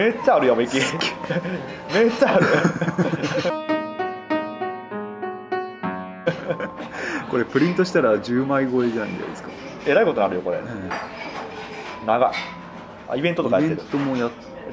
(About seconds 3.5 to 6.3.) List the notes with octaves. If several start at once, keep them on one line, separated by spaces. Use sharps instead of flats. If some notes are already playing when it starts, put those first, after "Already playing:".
Already playing: D#4
D#4
F#4
D#4
F#4
G#3
F#4
F#4
F#2